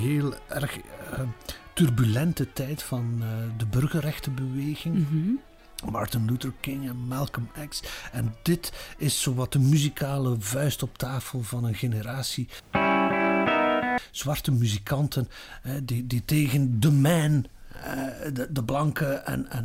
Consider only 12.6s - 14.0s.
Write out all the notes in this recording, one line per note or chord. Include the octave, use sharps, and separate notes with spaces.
G3 C#4 E4
G3 C#4 E4
B3 D#4 A#4 E5
B3